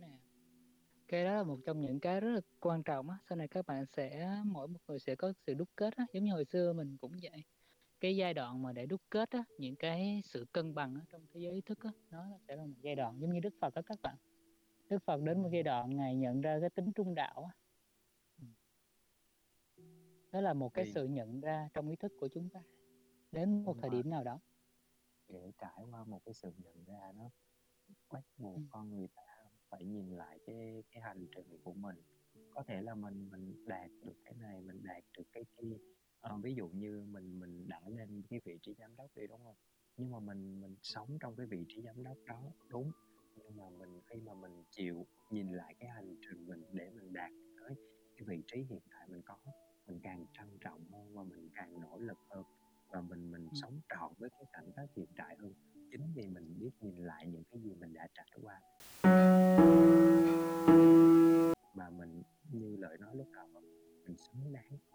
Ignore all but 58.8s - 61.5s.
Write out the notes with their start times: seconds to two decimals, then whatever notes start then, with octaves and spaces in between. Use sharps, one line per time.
59.04 F#3
59.58 E3
60.68 E3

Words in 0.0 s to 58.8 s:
nào. Cái đó là một trong những cái rất là quan trọng á. Sau này các bạn sẽ mỗi một người sẽ có sự đúc kết á. Giống như hồi xưa mình cũng vậy. Cái giai đoạn mà để đúc kết á những cái sự cân bằng á, trong thế giới ý thức á nó sẽ là một giai đoạn giống như đức phật đó các bạn. Đức phật đến một giai đoạn ngài nhận ra cái tính trung đạo á đó là một cái sự nhận ra trong ý thức của chúng ta đến một thời điểm nào đó. Để trải qua một cái sự nhận ra nó bắt buộc ừ. con người ta phải nhìn lại cái cái hành trình của mình. Có thể là mình mình đạt được cái này mình đạt được cái kia. À, ví dụ như mình mình đã lên cái vị trí giám đốc đi đúng không? Nhưng mà mình mình sống trong cái vị trí giám đốc đó đúng. Nhưng mà mình khi mà mình chịu nhìn lại cái hành trình mình để mình đạt tới cái vị trí hiện tại mình có mình càng trân trọng hơn và mình càng nỗ lực hơn và mình mình ừ. sống trọn với cái cảnh giác hiện tại hơn. Chính vì mình biết nhìn lại những cái gì mình đã trải qua